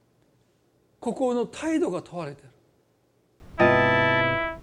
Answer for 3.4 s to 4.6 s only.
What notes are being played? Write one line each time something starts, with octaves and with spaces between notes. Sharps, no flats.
G#2 C3 B3 E4 F4 D#5 G5 A5